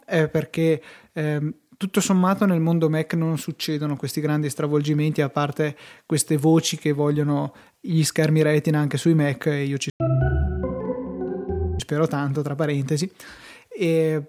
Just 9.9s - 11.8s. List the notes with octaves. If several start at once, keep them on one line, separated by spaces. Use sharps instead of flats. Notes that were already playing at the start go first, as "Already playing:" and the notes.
C3 E4 E5
D2 F#4 F#5
F#3
C4 C5
A4
B3 C4 B4
F#3
F#4
F#3 G4
E2 G4